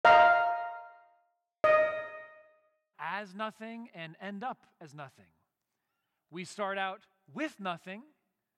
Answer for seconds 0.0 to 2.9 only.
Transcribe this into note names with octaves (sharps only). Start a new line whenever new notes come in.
D#5 F5 A#5
D#5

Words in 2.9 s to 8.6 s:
as nothing and end up as nothing. We start out with nothing